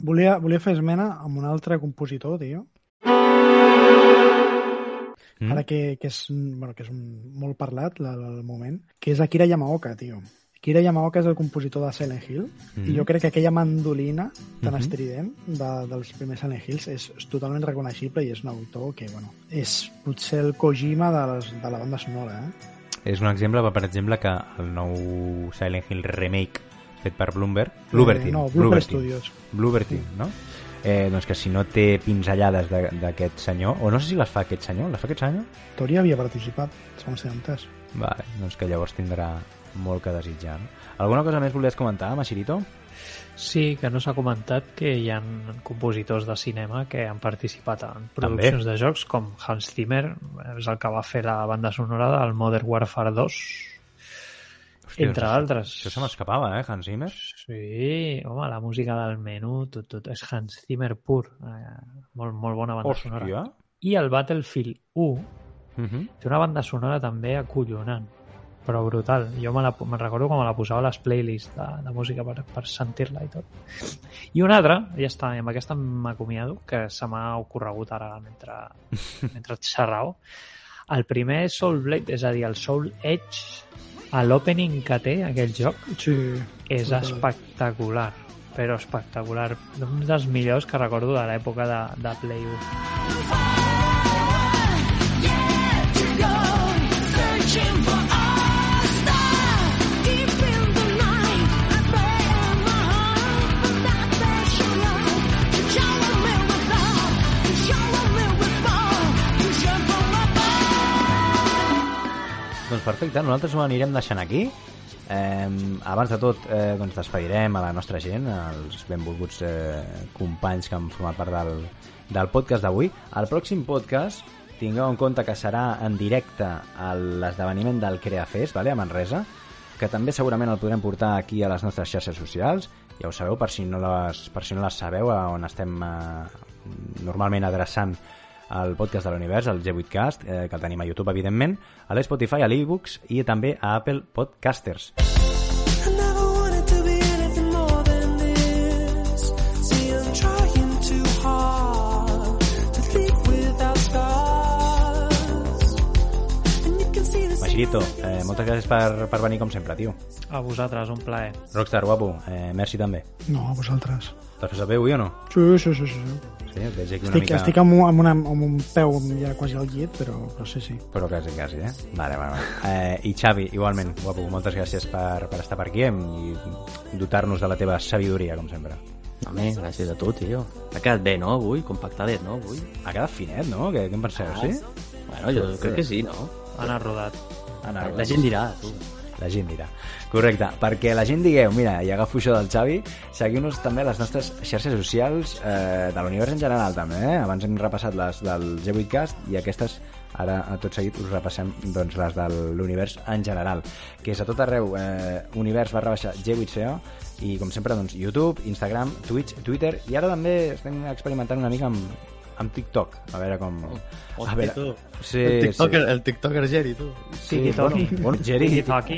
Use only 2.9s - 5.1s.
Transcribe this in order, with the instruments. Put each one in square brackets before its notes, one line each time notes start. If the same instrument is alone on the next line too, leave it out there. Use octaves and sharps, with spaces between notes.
[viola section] A#3 B3 C#4 G4 A4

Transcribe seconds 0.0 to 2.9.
Volia, volia fer esmena amb un altre compositor, tio,